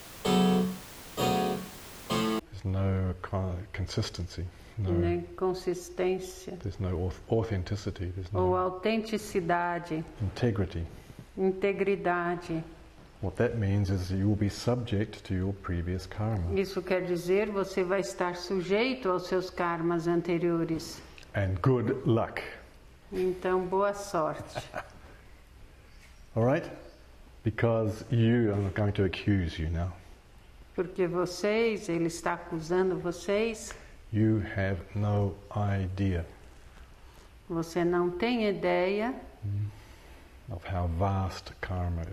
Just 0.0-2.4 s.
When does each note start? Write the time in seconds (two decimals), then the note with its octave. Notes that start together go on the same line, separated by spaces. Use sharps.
0.25 D2 C#3 F#3 B3 A4
1.18 D2 C#3 F#3 B3 D#5
2.10 A2 F3 A3 C#4 C5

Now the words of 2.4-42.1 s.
there's no co- consistency. No, nem consistência there's no auth- authenticity. There's ou no autenticidade, integrity. integridade. What that means is you will be subject to your previous karma. Isso quer dizer você vai estar sujeito aos seus karmas anteriores. And good luck. Então, boa sorte. All right? Because you, I'm going to accuse you now. Porque vocês, ele está acusando vocês, You have no idea você não tem ideia of how vast karma